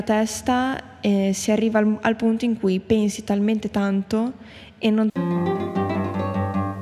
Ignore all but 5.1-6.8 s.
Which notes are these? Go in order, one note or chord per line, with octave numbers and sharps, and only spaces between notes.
F3 C#4
F4
G2
G4
G#3 F4
G2 G4
E4
G2
F4
G2
C#5
G2
G2